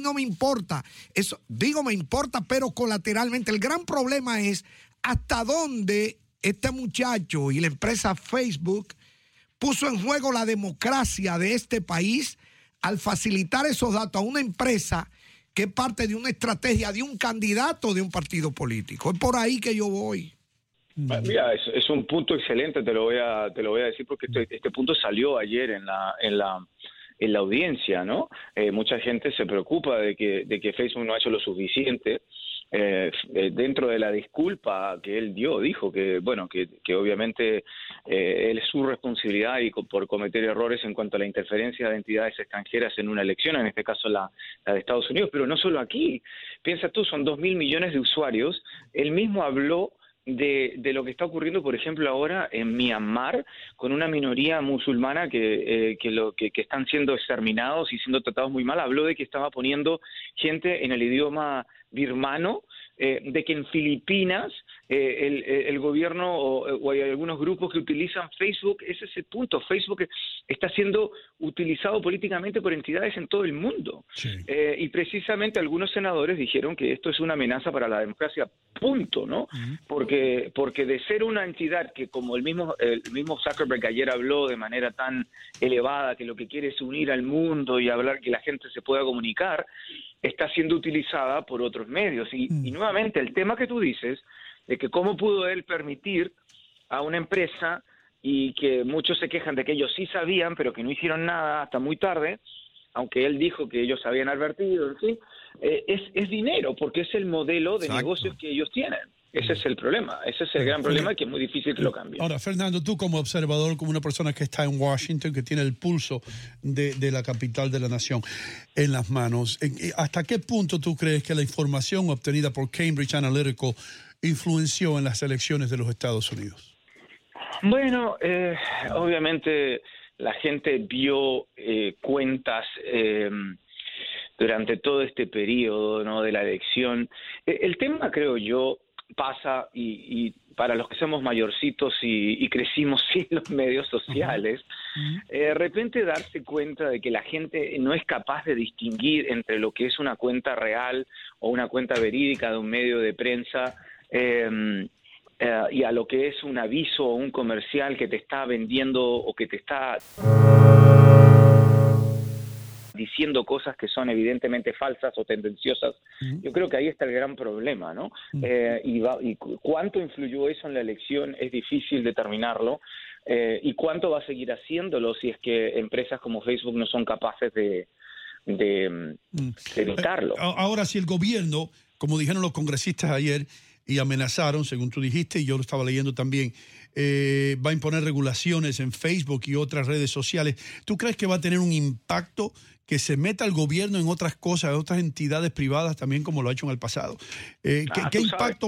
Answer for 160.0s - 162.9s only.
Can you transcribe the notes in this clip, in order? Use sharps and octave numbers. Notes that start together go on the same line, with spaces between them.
A2 C#3